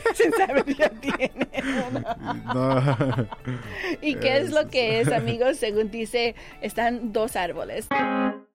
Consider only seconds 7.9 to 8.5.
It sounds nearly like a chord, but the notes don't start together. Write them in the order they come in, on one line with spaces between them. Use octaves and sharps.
C#4 G#4 C4 G#3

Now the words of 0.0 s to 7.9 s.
sin saber ya tienen. No. ¿Y qué es lo que es, amigos? Según dice, están dos árboles.